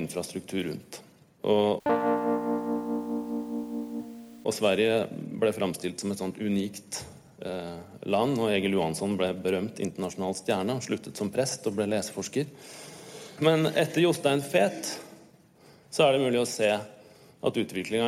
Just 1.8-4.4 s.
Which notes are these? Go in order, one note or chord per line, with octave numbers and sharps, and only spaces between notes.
A#3 D4